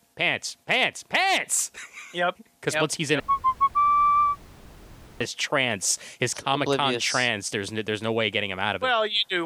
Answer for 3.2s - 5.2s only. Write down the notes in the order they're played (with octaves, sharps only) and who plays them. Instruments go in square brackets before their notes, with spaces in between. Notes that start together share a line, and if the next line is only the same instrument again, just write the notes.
[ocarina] C#6
C6
C#6
D6